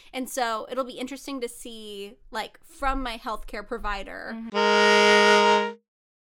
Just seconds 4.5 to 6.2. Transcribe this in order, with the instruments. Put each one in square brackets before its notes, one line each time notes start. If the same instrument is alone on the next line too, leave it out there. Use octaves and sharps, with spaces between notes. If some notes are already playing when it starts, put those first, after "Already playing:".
[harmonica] G#3 A#4